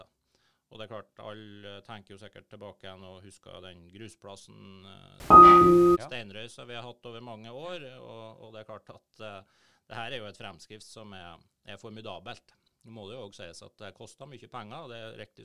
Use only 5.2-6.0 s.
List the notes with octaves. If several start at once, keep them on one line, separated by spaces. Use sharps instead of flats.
F3 D#6
F3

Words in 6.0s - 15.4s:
ja. steinrøysa vi har hatt over mange år. Og, og det er klart at uh, det her er jo et fremskrift som er, er formidabelt. Nå må det jo også sies at det koster mye penger, og det er riktig